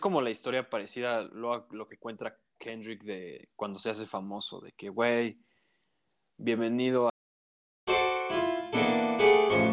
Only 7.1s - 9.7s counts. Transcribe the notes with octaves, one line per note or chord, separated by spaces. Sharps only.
F#4 A4 C5 D5
E4 F4
E3 A#3 B3 D4 A4
A3 G4 G#4 B4 F#5
A1 E3 F3 C#6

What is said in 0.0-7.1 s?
como la historia parecida a lo, lo que cuenta Kendrick de cuando se hace famoso, de que, güey, bienvenido